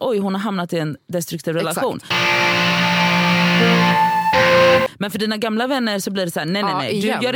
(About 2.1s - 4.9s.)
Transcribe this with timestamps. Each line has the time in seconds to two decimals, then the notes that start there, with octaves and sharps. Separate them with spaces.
2.11 F3 D4
3.58 A#3
3.80 A5
4.34 F2 A#2 C5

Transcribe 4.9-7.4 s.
Men för dina gamla vänner så blir det så här, nej nej nej, du gör